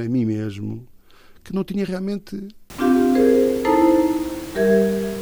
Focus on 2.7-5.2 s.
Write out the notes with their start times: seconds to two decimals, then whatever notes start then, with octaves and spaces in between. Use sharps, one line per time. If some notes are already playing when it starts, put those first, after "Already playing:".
2.78 C4 D4 F4 G4 F5
3.15 G#4 A#4 C5
3.65 D#4 E4 A4 C5 A5 A#5
4.55 G3 G4 A#4 E5 G#6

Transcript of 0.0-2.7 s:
a mim mesmo, que não tinha realmente